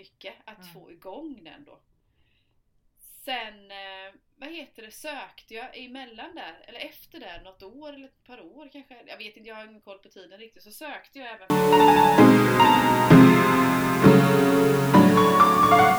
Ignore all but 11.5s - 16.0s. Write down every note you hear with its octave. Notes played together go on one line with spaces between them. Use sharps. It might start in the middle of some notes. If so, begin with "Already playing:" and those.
Already playing: D3 F#3 A3 D4 A5
A#5
A5
G#5
A5
B2 G#3 C4 D#4
A#5
A5
C3 F3 G#3 C4
C#3 F#3 A3
A2 F#3 A3 D4 B5
C#6
D6
C#6
F5
F#5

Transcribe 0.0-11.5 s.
mycket. Att Mm. få igång den då. Sen, eh, vad heter det, sökte jag emellan där, eller efter där, något år eller ett par år kanske. Jag vet inte, jag har ingen koll på tiden riktigt. Så sökte jag även,